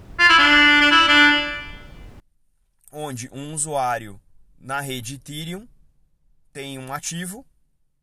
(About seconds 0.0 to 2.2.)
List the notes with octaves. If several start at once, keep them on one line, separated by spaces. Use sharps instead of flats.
F4
E4
D4
D4
E4
D4